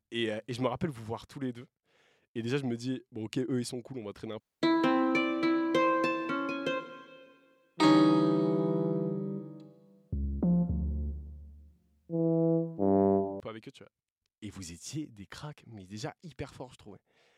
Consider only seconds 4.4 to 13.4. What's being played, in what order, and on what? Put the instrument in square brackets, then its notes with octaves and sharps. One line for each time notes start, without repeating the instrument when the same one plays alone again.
[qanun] E4
C4
D5
E4
C5
A5
C#4
G#5
C5
[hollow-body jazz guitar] D3 G3 G4 [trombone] E3 [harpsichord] C#4 D#4
[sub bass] C#2
F3
D2
[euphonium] E3
G2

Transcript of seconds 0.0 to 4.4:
Et, euh, et je me rappelle vous voir tous les deux. Et déjà, je me dis, bon, ok, eux, ils sont cool, on va traîner un